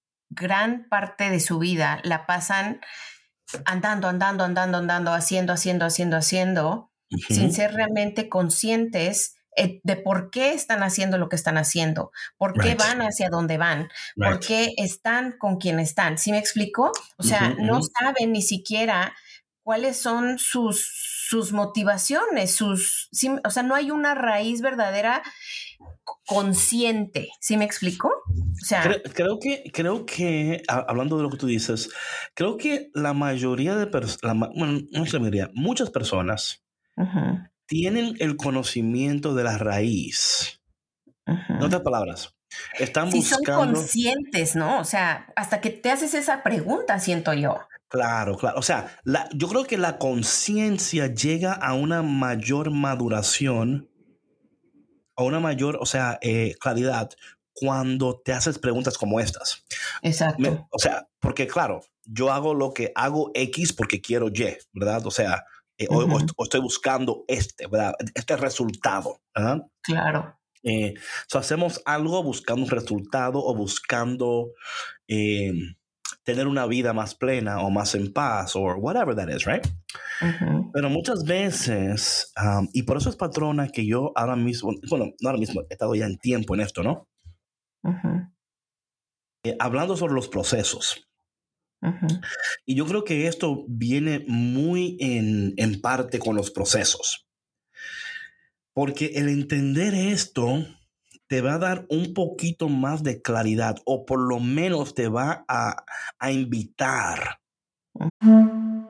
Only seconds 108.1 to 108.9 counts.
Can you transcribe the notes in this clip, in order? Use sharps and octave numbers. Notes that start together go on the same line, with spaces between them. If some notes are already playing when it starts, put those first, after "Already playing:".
A3